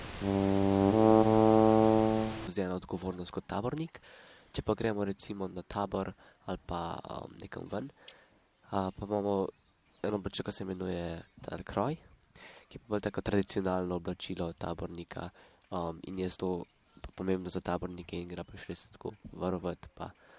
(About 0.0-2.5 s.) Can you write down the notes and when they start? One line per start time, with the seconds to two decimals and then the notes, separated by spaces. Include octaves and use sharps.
0.22 G2
0.91 A2
1.24 A2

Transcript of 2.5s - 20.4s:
je ena odgovornost kot tabornik. Če pa gremo recimo na tabor ali pa um, nekam ven, uh, pa imamo eno oblačilo, ki se imenuje kroj, ki je bolj tako tradicionalno oblačilo tabornika um, in je zelo pomembno za tabornike in ga pač res tako varovati, pa